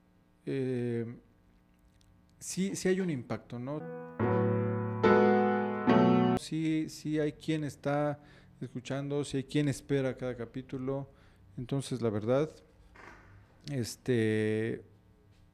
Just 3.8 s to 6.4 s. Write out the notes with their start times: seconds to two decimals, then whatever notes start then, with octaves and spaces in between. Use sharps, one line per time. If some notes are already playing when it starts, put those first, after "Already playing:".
Already playing: E3 B3
4.20 A2 F#3 B3
5.03 G#3 B3 F#4 A4
5.87 B2 F#3 A3